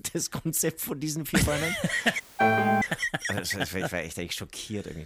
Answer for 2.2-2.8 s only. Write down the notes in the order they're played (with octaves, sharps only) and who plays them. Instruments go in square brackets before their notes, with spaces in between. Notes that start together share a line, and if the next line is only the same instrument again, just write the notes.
[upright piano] A2 A3 [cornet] G5
[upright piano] G#3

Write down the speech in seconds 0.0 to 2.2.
das Konzept von diesen Vierbeinern?